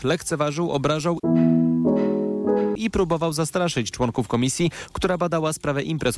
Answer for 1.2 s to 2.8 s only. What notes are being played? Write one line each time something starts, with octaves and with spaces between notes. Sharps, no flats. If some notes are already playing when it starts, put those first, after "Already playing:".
E3 B3 E4
G#3 D#4 F#4 C#5
G#3 D#4 G#4 B4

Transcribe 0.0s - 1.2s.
lekceważył, obrażał